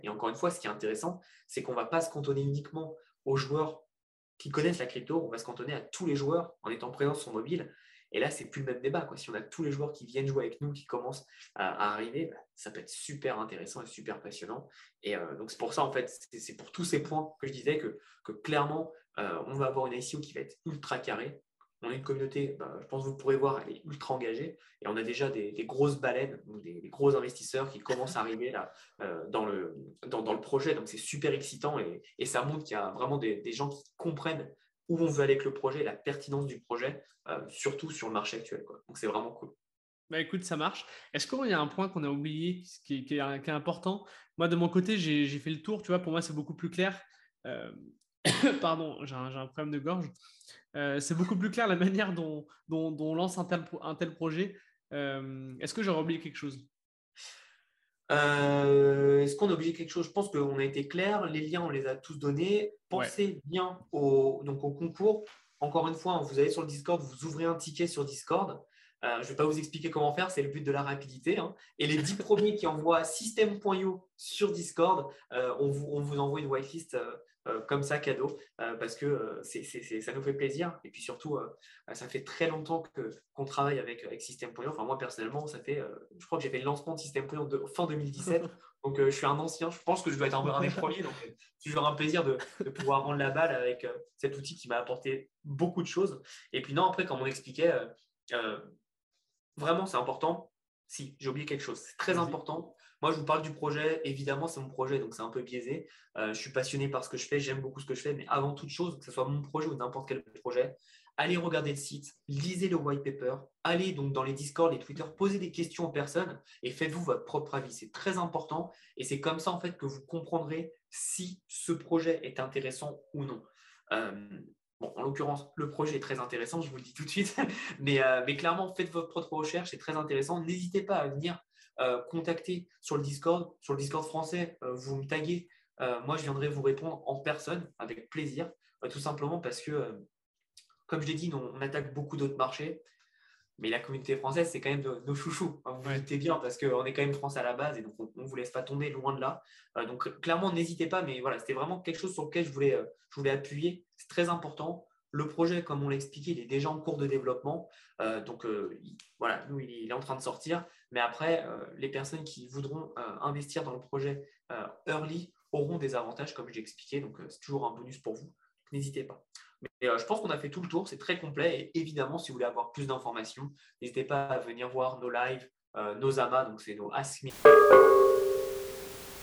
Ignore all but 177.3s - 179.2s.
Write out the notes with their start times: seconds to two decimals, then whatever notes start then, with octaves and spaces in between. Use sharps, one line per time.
177.45 G#4 A4 D5
177.71 G4 C5